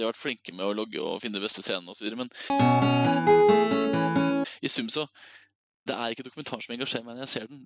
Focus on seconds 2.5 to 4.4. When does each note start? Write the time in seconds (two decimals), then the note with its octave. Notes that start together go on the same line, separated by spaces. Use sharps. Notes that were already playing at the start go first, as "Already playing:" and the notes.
Already playing: C#4
2.59 B2
2.82 C#4
3.04 E3
3.27 G#4
3.48 A3
3.71 C#4
3.93 E3
4.16 C#4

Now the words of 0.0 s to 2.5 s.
De har vært flinke med å logge og finne de beste scenene osv. Men